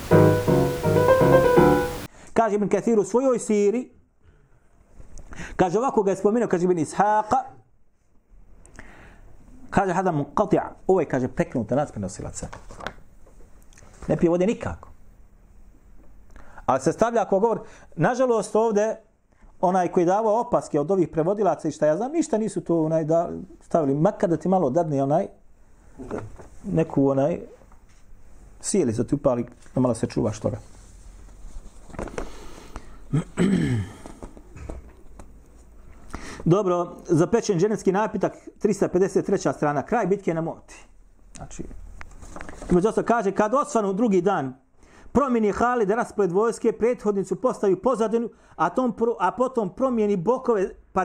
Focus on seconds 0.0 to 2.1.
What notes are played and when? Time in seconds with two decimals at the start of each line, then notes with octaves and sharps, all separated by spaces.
0.11 G#2 D#3 F#3 B4
0.47 C#2 C#3 F#3 B4
0.83 G#2 D#3 F#3 A#4
0.96 B4
1.08 C5
1.20 C#2 C#3 F#3 B4
1.32 C5
1.44 B4
1.56 D2 D3 F#3 B4